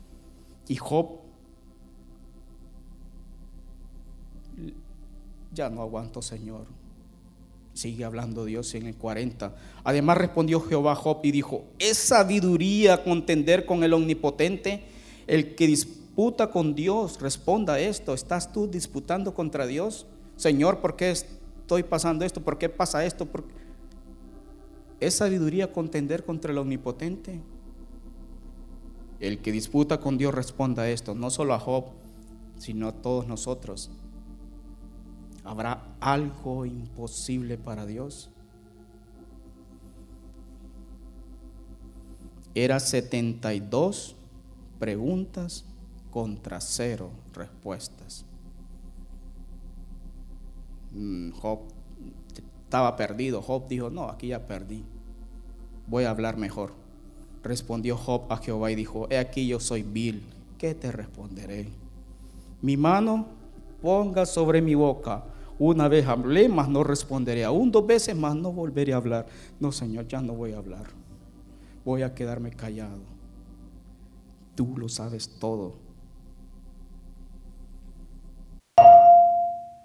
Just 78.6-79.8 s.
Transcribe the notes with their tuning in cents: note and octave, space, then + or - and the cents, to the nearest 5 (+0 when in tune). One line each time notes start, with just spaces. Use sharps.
F5 -10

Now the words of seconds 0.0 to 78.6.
Y Job ya no aguanto, Señor Sigue hablando Dios en el 40. Además respondió Jehová a Job y dijo, ¿es sabiduría contender con el omnipotente? El que disputa con Dios, responda esto. ¿Estás tú disputando contra Dios? Señor, ¿por qué estoy pasando esto? ¿Por qué pasa esto? ¿Es sabiduría contender contra el omnipotente? El que disputa con Dios responda esto, no solo a Job, sino a todos nosotros. ¿Habrá algo imposible para Dios? Era 72 preguntas contra cero respuestas. Mm, Job estaba perdido. Job dijo, no, aquí ya perdí. Voy a hablar mejor. Respondió Job a Jehová y dijo, he aquí yo soy vil. ¿Qué te responderé? Mi mano ponga sobre mi boca una vez hablé, más no responderé. Aún dos veces más no volveré a hablar. No, Señor, ya no voy a hablar. Voy a quedarme callado. Tú lo sabes todo.